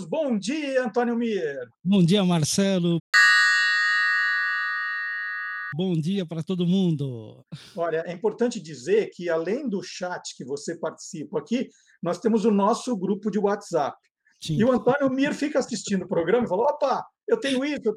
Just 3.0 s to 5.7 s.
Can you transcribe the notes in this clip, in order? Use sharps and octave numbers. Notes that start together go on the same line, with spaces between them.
D6 D#6 F#6 G#6 A#6 B6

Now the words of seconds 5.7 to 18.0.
Bom dia para todo mundo. Olha, é importante dizer que, além do chat que você participa aqui, nós temos o nosso grupo de WhatsApp. Sim. E o Antônio Mir fica assistindo o programa e fala: opa, eu tenho isso, eu